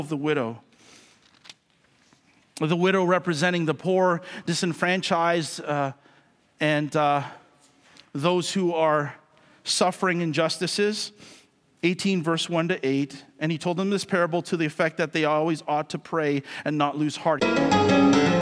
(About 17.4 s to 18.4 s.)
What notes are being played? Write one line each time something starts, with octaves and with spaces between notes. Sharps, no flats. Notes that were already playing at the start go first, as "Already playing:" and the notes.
A#3 E4 B4
D#2 C#4
G2 G#4
G3 C#4
D3
F3